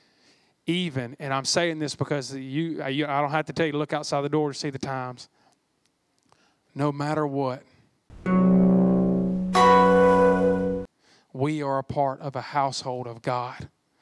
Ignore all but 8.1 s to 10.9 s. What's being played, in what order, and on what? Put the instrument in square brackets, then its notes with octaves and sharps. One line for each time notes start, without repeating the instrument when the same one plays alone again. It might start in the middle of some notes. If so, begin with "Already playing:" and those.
[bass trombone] C2 [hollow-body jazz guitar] F#3
[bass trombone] F#2 [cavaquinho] F#4 B5 [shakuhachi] B4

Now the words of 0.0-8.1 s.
Even, and I'm saying this because you, I don't have to tell you to look outside the door to see the times no matter what,